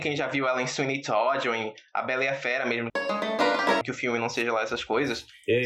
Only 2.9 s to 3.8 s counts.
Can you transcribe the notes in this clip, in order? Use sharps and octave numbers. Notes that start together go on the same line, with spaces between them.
C#5
G#3
A3
D4 F4 A#4 B4
F4 G4
E4 A#4 C#5